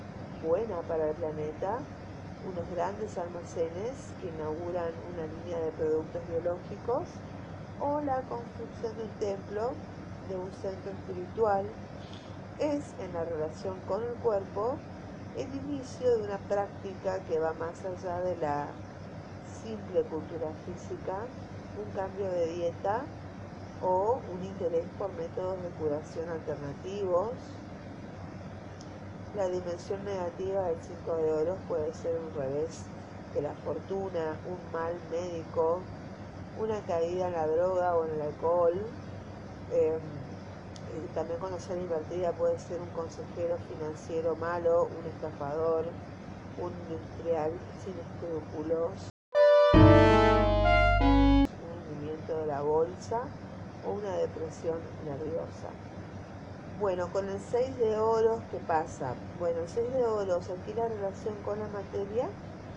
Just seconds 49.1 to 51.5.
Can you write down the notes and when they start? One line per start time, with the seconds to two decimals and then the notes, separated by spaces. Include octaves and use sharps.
49.35 B4 D5
49.74 G1 A3 D#4 E4 D#5
50.10 G#3
50.65 F5
51.01 C#4 B4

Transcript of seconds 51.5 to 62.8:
un hundimiento de la bolsa o una depresión nerviosa. Bueno, con el 6 de oros, ¿qué pasa? Bueno, el 6 de oros, aquí la relación con la materia